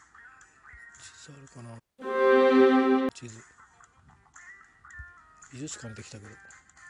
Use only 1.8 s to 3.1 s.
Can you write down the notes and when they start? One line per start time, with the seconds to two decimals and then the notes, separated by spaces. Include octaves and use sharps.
2.03 C4 G4